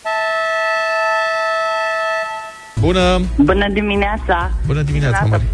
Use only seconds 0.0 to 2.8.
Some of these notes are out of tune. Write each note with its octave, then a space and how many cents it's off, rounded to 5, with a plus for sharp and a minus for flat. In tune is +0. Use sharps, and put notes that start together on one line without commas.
E5 -20 A5 +0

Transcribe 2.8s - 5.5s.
Bună! Bună dimineața! Bună dimineața, Bună Mari.